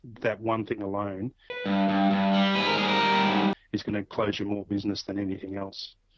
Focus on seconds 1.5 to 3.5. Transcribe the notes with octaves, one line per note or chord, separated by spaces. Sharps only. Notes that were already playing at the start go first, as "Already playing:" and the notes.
Already playing: B4
G2
G2
G2
G3
G#2 B4
A#4
G3 G#4
A#4
G3
G#2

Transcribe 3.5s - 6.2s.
is going to close you more business than anything else.